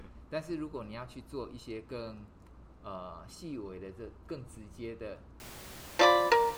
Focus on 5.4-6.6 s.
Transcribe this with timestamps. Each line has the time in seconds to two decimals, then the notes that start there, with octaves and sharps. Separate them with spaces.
5.99 F3 D5 B5
6.32 A#4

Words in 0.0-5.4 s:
但是如果你要去做一些更呃细微的、这更直接的